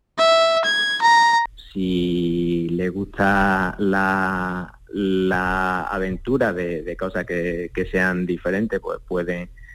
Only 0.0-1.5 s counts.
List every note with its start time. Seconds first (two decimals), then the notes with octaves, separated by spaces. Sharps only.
0.18 E5
0.64 G#6
1.01 A#5